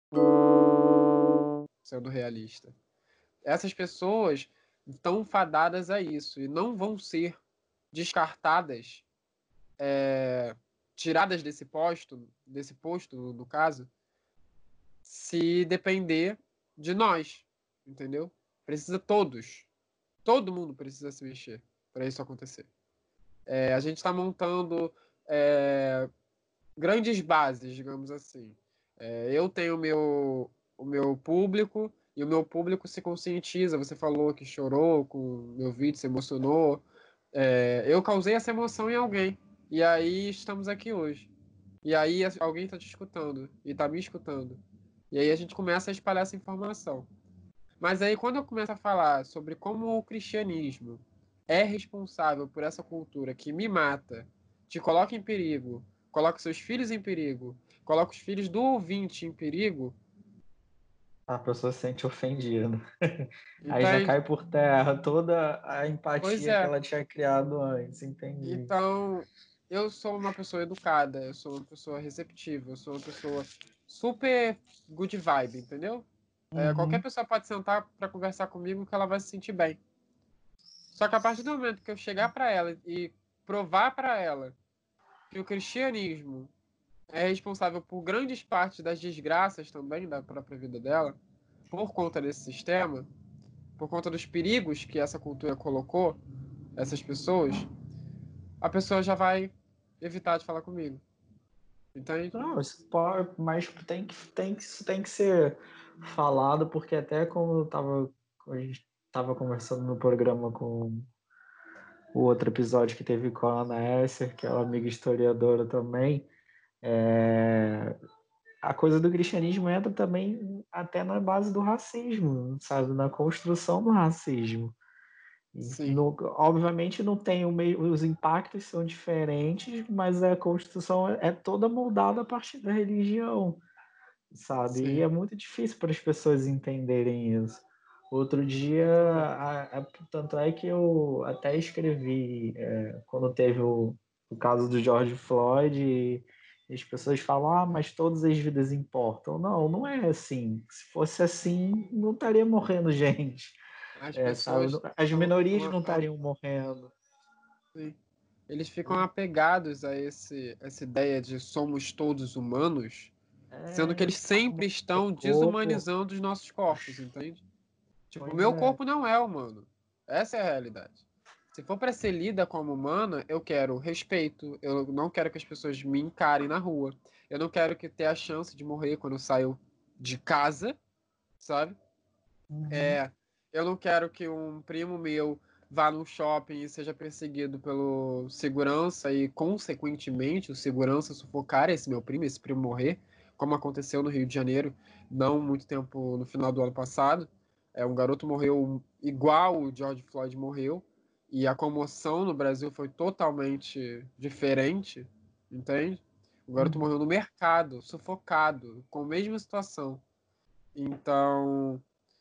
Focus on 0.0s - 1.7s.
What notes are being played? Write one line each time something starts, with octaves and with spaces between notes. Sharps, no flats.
D3 C#4 D#4 B4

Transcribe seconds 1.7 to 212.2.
sendo realista. Essas pessoas estão fadadas a isso e não vão ser descartadas, é, tiradas desse posto, desse posto, no, no caso, se depender de nós, entendeu? Precisa todos. Todo mundo precisa se mexer para isso acontecer. É, a gente está montando é, grandes bases, digamos assim. É, eu tenho meu, o meu público e o meu público se conscientiza. Você falou que chorou com meu vídeo, se emocionou. É, eu causei essa emoção em alguém. E aí estamos aqui hoje. E aí alguém está te escutando e está me escutando. E aí a gente começa a espalhar essa informação. Mas aí quando eu começo a falar sobre como o cristianismo é responsável por essa cultura que me mata, te coloca em perigo, coloca seus filhos em perigo, coloca os filhos do ouvinte em perigo, a pessoa se sente ofendida. Aí já cai por terra toda a empatia é. que ela tinha criado antes, entendi. Então, eu sou uma pessoa educada, eu sou uma pessoa receptiva, eu sou uma pessoa super good vibe, entendeu? É, uhum. É, qualquer pessoa pode sentar para conversar comigo que ela vai se sentir bem. Só que a partir do momento que eu chegar para ela e provar para ela que o cristianismo é responsável por grandes partes das desgraças também da própria vida dela, por conta desse sistema, por conta dos perigos que essa cultura colocou essas pessoas, a pessoa já vai evitar de falar comigo. Entende? Não, mas tem que, tem, que, tem que ser falado, porque até como eu tava, a gente tava conversando no programa com o outro episódio que teve com a Ana Esser, que é uma amiga historiadora também, é, a coisa do cristianismo entra também até na base do racismo, sabe? Na construção do racismo. No, obviamente não tem o meio, os impactos são diferentes, mas a construção é, é toda moldada a partir da religião, sabe? Sim. E é muito difícil para as pessoas entenderem isso. Outro dia, a, a, tanto é que eu até escrevi é, quando teve o, o caso do George Floyd as pessoas falam, ah, mas todas as vidas importam. Não, não é assim. Se fosse assim, não estaria morrendo gente. As, é, as minorias não estariam morrendo. Sim. Eles ficam apegados a esse, essa ideia de somos todos humanos, é, sendo que eles sempre estão desumanizando os nossos corpos, entende? Tipo, o meu é. corpo não é humano. Essa é a realidade. Se for para ser lida como humana, eu quero respeito. Eu não quero que as pessoas me encarem na rua. Eu não quero que tenha a chance de morrer quando eu saio de casa, sabe? Uhum. É, eu não quero que um primo meu vá num shopping e seja perseguido pelo segurança e, consequentemente, o segurança sufocar esse meu primo, esse primo morrer, como aconteceu no Rio de Janeiro, não muito tempo no final do ano passado. É, um garoto morreu igual o George Floyd morreu e a comoção no Brasil foi totalmente diferente, entende? O garoto uhum. morreu no mercado, sufocado, com a mesma situação. Então,